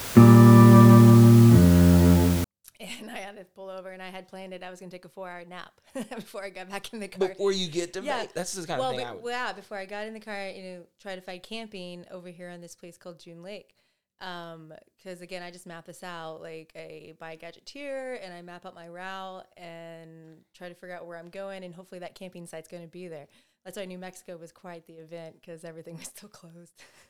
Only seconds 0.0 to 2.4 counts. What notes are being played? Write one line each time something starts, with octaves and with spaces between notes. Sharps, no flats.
A#2 G3
F2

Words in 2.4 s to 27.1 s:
and I had to pull over, and I had planned it. I was going to take a four-hour nap before I got back in the car. Before you get to Yeah. Vegas, that's the kind well, of thing but- I would. well, yeah, before I got in the car, you know, try to find camping over here on this place called June Lake. Um, cause again, I just map this out. Like I buy a Gazetteer and I map out my route and try to figure out where I'm going. And hopefully that camping site's going to be there. That's why New Mexico was quite the event because everything was still closed.